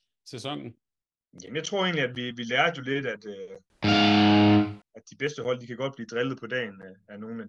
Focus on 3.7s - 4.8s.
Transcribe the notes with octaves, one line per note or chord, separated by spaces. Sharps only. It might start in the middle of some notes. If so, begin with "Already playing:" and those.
G#2 F5